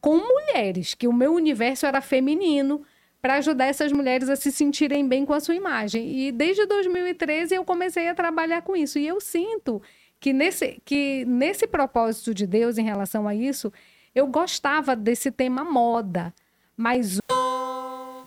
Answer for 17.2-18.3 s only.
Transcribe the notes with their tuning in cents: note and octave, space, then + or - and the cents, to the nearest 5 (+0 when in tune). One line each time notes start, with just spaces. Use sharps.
C4 +0 C5 -45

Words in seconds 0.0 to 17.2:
com mulheres, que o meu universo era feminino, para ajudar essas mulheres a se sentirem bem com a sua imagem. E desde 2013 eu comecei a trabalhar com isso. E eu sinto que nesse, que nesse propósito de Deus em relação a isso, eu gostava desse tema moda. Mas